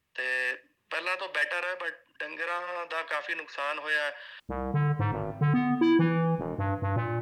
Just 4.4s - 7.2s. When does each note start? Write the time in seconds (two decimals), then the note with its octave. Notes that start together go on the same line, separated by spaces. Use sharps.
4.49 C2
4.74 D3
4.99 G#2
5.12 G#1
5.41 D3
5.54 B3
5.81 E4
5.99 E3
6.39 E1
6.58 G2
6.82 G2
6.96 A#2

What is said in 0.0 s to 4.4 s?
ਤੇ ਪਹਿਲਾਂ ਤੋਂ ਬੈਟਰ ਹੈ ਬਟ ਡੰਗਰਾਂ ਦਾ ਕਾਫੀ ਨੁਕਸਾਨ ਹੋਇਆ ਹੈ।